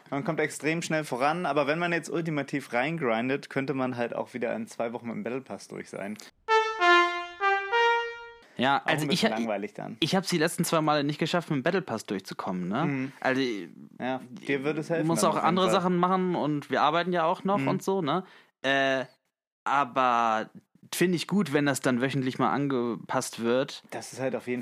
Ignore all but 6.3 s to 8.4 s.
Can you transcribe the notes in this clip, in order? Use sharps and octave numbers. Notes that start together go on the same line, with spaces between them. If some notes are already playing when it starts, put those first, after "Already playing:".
A4
F4
G4
A#4